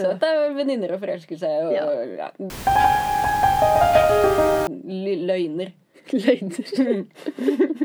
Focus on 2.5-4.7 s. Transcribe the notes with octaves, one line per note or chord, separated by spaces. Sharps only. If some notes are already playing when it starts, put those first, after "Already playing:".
G5
G#5
G5
G#5
G5
D#5
D#5
F5
D#5
G#4
G4
D#4